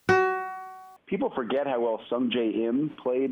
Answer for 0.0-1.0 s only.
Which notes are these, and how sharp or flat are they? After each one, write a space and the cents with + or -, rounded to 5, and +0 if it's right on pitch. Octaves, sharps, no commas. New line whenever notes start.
F#4 +25